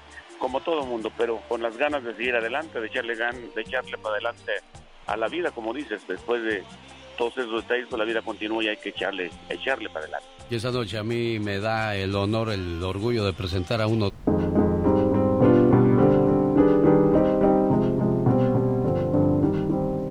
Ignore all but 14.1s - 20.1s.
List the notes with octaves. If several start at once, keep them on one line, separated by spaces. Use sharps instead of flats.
F2 D#3 G#3
F2 D#3 G#3
G#2 G3 C4
G#2 G3 C4
B2 G3 B3 D4 F4
B2 G3 B3 D4 F4
D3 G3 C4
D3 G3 C4
D#3 G3 D4 G#4 B4
D#3 G3 D4 G#4 B4
G3 C4 D#4 G4
G3 C4 D#4 G4
C3 F3 G#3
C3 F3 G#3
B2 G3 C4
B2 G3 C4
G2 D3 F3 C4
G2 D3 F3 C4
D#3 G3 C4
D#3 G3 C4